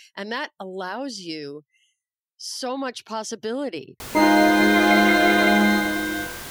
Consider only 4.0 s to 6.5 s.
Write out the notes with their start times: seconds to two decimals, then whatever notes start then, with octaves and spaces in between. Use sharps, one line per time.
4.15 G#3 D#4 F4 B4 C5 C7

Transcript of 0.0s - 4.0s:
And that allows you so much possibility,